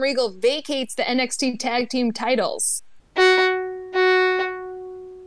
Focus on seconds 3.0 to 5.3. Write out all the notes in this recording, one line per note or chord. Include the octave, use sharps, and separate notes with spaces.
F#4
F#4